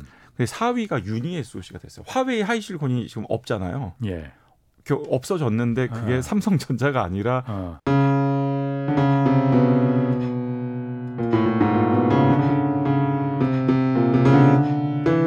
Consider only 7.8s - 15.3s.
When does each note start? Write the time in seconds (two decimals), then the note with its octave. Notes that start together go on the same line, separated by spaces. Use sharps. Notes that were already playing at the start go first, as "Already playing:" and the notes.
7.87 C#3
8.88 D3
8.97 C#3
9.26 C3
9.52 B2
11.18 A#2
11.33 A2
11.46 A2
11.61 G#2
11.74 A#2
11.93 B2
12.10 C#3
12.30 D3
12.39 C#3
12.49 D3
12.85 C#3
13.40 C3
13.68 C3
13.95 A#2
14.14 C3
14.25 C#3
14.33 D3
15.06 E3